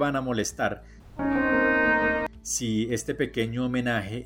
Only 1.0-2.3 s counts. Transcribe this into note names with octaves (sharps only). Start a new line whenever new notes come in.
C#4 D#4
C4
A#3
A#3
A#3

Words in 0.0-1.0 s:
van a molestar